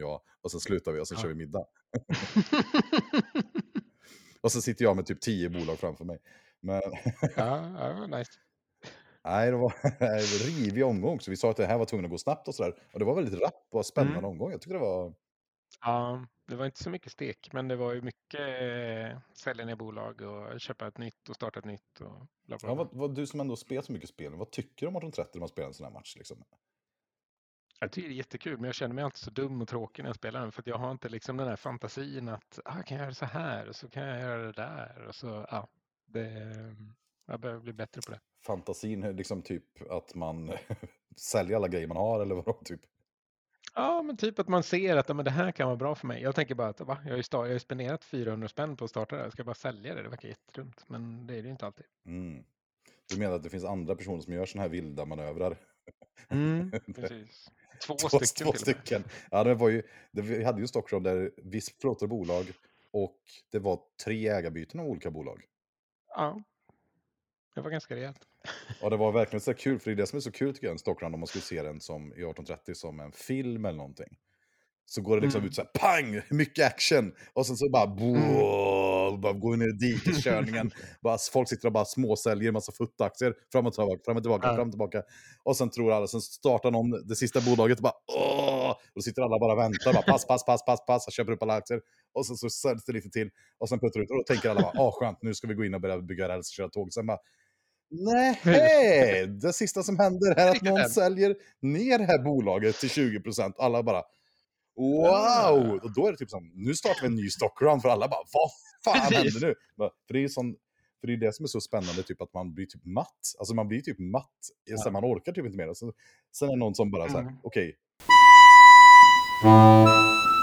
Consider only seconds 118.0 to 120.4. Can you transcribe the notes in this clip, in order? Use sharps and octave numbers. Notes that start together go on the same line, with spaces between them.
B5
A2
E6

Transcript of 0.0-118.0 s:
jag. Och sen slutar vi och sen Ja. kör vi middag. Och så sitter jag med typ tio bolag framför mig. Men ja, ja, det var nice. Nej, det var en rivig omgång. Så vi sa att det här var tvungen att gå snabbt och sådär. Och det var väldigt rapp och spännande Mm. omgång. Jag tyckte det var... Ja, det var inte så mycket stek, men det var ju mycket eh, sälja ner bolag och köpa ett nytt och starta ett nytt och bla bla. Ja, vad, vad, du som ändå spelar så mycket spel, vad tycker du om 1830 när man spelar en sån här match? Liksom? Jag tycker det är jättekul, men jag känner mig alltid så dum och tråkig när jag spelar den för att jag har inte liksom den här fantasin att ah, kan jag göra så här och så kan jag göra det där och så ja, det, jag behöver bli bättre på det. Fantasin, är liksom typ att man säljer alla grejer man har eller vadå? Typ? Ja, men typ att man ser att men det här kan vara bra för mig. Jag tänker bara att va? Jag, har ju sta- jag har ju spenderat 400 spänn på att starta det här. Ska jag bara sälja det? Det verkar jättedumt, men det är det ju inte alltid. Mm. Du menar att det finns andra personer som gör såna här vilda manövrar? Mm, precis. Två, Två, stycken. två stycken. Ja, det var ju, det, vi hade ju Stockholm där vi plåtade bolag och det var tre ägarbyten av olika bolag. Ja, det var ganska rejält. Ja, det var verkligen så kul, för det är det som är så kul tycker jag, en Stockholm om man skulle se den som i 1830 som en film eller någonting. Så går det liksom Mm. ut så här, pang, mycket action. Och sen så bara, boah, bara går vi ner i dikeskörningen. bara, folk sitter och bara småsäljer en massa futtaktier. Fram och tillbaka, fram och tillbaka, Ja. fram och tillbaka. Och sen tror alla, sen startar någon det sista bolaget och bara, åh! Och då sitter alla bara och väntar. Bara, pass, pass, pass, pass, pass. Jag köper upp alla aktier. Och sen så säljs det lite till. Och sen puttar ut. Och då tänker alla bara, skönt, nu ska vi gå in och börja bygga räls och köra tåg. Sen bara, Nej, det sista som händer är att någon säljer ner det här bolaget till 20 procent. Alla bara wow! Och då är det typ som, nu startar vi en ny stockrun för alla bara vad fan Precis. händer nu? För det är ju sån, för det är det som är så spännande, typ att man blir typ matt. Alltså man blir typ matt, så man orkar typ inte mer. Så, sen är det någon som bara så här, Mm. okej,